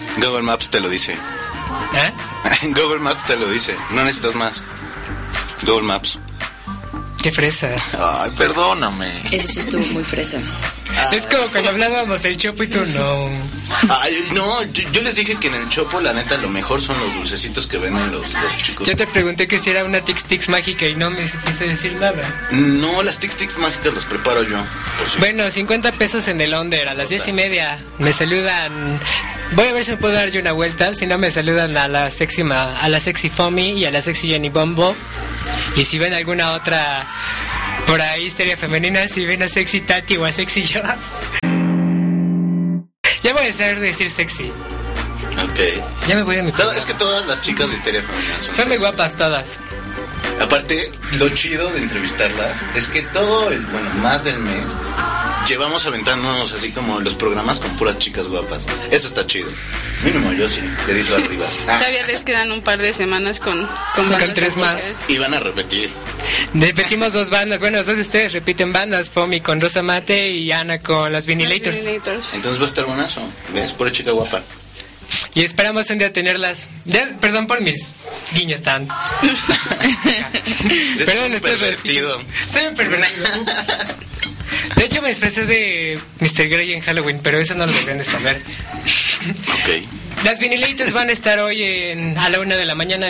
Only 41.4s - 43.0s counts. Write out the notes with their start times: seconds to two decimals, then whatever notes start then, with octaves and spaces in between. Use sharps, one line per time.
41.43 F3 G3 C4 D#4 D#5